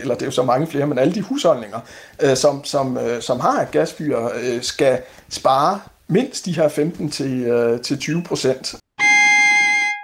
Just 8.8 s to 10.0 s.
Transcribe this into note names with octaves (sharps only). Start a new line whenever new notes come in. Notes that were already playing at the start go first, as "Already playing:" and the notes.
G#5 C7